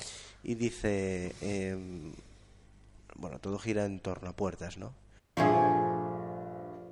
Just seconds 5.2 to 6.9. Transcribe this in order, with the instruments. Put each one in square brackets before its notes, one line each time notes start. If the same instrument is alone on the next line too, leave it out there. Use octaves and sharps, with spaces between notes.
[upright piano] A#1 G2 [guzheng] F3 A3 G#4